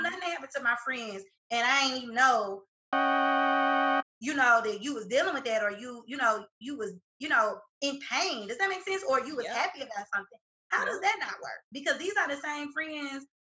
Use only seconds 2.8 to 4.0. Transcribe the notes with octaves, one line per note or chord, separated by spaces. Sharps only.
C#4 D#5 F#5 G5